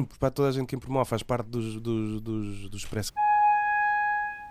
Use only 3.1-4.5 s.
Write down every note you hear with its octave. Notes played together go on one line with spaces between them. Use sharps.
G#5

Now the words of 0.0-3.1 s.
por parte de toda a gente quem promove, faz parte dos, dos, dos, dos press